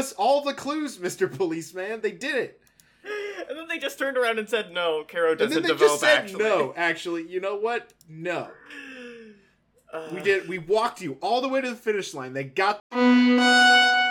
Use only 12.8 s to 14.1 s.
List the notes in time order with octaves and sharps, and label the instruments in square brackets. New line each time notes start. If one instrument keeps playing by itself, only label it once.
[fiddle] B3
F#5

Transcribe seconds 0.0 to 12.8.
us all the clues, Mister Policeman. They did it, And then they just turned around and said, "No, Kero and then doesn't they develop." just said actually. no. Actually, you know what? No, Uh, we did. We walked you all the way to the finish line. They got